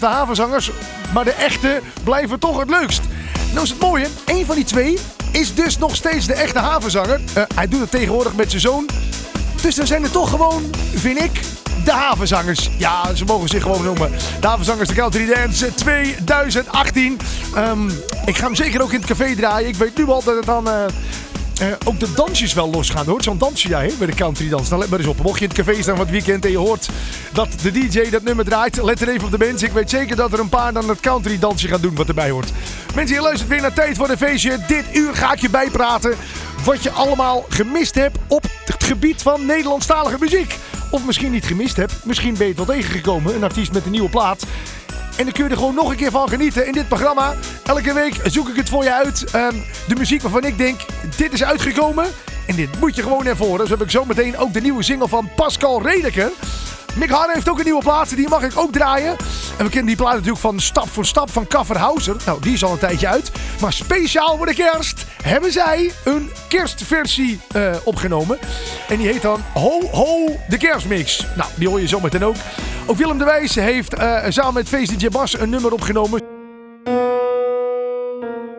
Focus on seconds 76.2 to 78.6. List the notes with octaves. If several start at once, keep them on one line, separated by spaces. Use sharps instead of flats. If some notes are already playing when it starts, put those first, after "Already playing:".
Already playing: A#3
B3
A#3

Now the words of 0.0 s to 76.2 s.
de Havenzangers. Maar de echte blijven toch het leukst. Nou is het mooie, een van die twee is dus nog steeds de echte havenzanger. Hij doet het tegenwoordig met zijn zoon. Dus dan zijn er toch gewoon, vind ik, de havenzangers. Ja, ze mogen zich gewoon noemen. De havenzangers, de Country Dance 2018. Ehm, ik ga hem zeker ook in het café draaien. Ik weet nu al dat het dan... eh, eh, ook de dansjes wel losgaan. Hoort zo'n dansje hè, bij de country dans. Dan let maar eens op. Mocht je in het café staan van het weekend en je hoort dat de DJ dat nummer draait. Let er even op de mensen. Ik weet zeker dat er een paar dan het country dansje gaan doen wat erbij hoort. Mensen, je luistert weer naar Tijd voor een Feestje. Dit uur ga ik je bijpraten wat je allemaal gemist hebt op het gebied van Nederlandstalige muziek. Of misschien niet gemist hebt. Misschien ben je het wel tegengekomen. Een artiest met een nieuwe plaat. En dan kun je er gewoon nog een keer van genieten in dit programma. Elke week zoek ik het voor je uit. Ehm, de muziek waarvan ik denk, dit is uitgekomen. En dit moet je gewoon ervoor. Dus heb ik zometeen ook de nieuwe single van Pascal Redeker. Mick Harren heeft ook een nieuwe plaat. Die mag ik ook draaien. En we kennen die plaat natuurlijk van Stap voor Stap van Kafferhauser. Nou, die is al een tijdje uit. Maar speciaal voor de kerst hebben zij een kerstversie eh, opgenomen. En die heet dan Ho Ho de Kerstmix. Nou, die hoor je zometeen ook. Ook Willem de Wijs heeft eh, samen met Feest DJ Bas een nummer opgenomen.